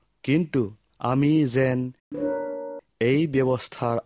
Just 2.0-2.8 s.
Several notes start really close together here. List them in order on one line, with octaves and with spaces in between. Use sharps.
D4 B4 C#5 A#4